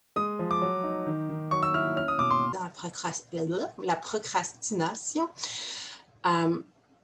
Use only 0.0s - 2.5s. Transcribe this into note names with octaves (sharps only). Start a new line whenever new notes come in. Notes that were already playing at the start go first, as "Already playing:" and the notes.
G#3 D#6
F3
D6
F#3
D#4
D#3
D#3
F#3 C#6
E6
E4 F6
C#4 F6
D#6
B2 D6
C6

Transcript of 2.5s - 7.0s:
dans la, procrastination, euh,